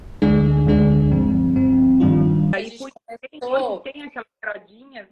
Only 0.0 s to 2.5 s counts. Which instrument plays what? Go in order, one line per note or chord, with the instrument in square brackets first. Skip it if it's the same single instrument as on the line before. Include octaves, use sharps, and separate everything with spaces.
[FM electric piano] D2 D3 G#3 D4 G#4
D2 D3 G#3 D4 G#4
G2 F3 C4
G2 F3 C4
G2 D#3 G3 D4 F4